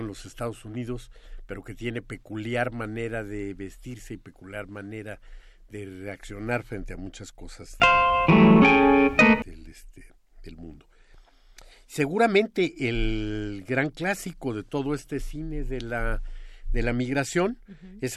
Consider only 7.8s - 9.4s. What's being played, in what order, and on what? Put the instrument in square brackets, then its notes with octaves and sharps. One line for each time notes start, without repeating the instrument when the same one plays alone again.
[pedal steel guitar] C5 F5
E3 F#3 G3 A3
C#4 G#4 A4 G5 G#5
A3 A#3 B4 D#5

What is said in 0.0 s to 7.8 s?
en los Estados Unidos, pero que tiene peculiar manera de vestirse y peculiar manera de reaccionar frente a muchas cosas